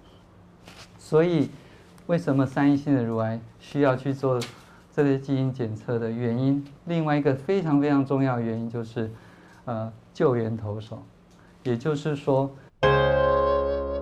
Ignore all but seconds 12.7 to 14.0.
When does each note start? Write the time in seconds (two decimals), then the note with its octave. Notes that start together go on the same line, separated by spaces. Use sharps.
12.83 C#2 G#4 C5 C#5 E7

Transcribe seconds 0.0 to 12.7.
所以，为什么三阴性的乳癌需要去做这些基因检测的原因？另外一个非常非常重要的原因就是，呃，救援投手，也就是说，